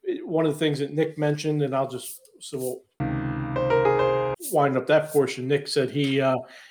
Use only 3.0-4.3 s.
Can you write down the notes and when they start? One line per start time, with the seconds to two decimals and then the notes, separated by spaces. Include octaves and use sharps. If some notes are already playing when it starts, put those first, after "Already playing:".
Already playing: C#2 C3 D#3 F5
3.56 C5
3.70 A#4
3.85 G#4
3.99 C5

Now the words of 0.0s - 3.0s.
one of the things that Nick mentioned, and I'll just so we'll